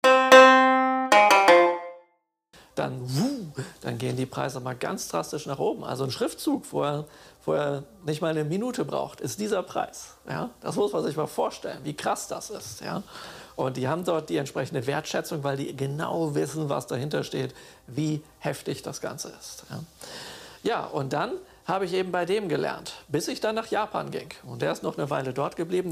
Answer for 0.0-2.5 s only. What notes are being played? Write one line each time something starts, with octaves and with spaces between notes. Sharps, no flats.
C4
C4
G#3
G3
F3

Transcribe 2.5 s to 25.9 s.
dann, wuh, dann gehen die Preise mal ganz drastisch nach oben. Also ein Schriftzug, wo er, wo er nicht mal eine Minute braucht, ist dieser Preis. Ja? Das muss man sich mal vorstellen, wie krass das ist. Ja? Und die haben dort die entsprechende Wertschätzung, weil die genau wissen, was dahinter steht, wie heftig das Ganze ist. Ja? Ja, und dann habe ich eben bei dem gelernt, bis ich dann nach Japan ging. Und der ist noch eine Weile dort geblieben.